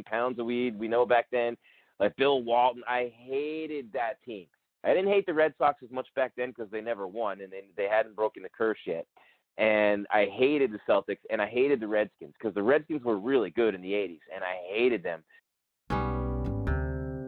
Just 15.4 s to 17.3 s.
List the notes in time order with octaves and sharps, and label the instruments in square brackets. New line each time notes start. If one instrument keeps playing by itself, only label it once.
[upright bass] B1 [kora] G3 B3 C#4
[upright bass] G#1 C#4
[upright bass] D2 [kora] C3